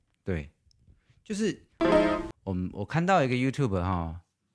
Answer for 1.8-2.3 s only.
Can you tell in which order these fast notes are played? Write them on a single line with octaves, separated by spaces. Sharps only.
E4 F3 G#3 D#4